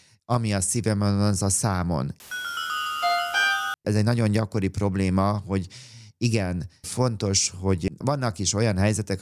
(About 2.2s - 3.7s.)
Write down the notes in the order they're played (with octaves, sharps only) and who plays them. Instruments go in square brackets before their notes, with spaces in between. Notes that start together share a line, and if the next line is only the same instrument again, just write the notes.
[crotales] F#6
F6
E6
D#6
D#6
[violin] F5 [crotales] D#6
[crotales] E6
[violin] G5 [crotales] F#6
[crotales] G6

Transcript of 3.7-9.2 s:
Ez egy nagyon gyakori probléma, hogy igen, fontos, hogy vannak is olyan helyzetek,